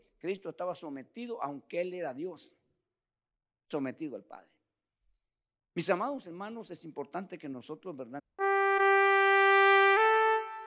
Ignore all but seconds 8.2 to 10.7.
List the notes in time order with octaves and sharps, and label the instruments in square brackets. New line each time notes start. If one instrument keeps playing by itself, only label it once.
[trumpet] G4
G4
A4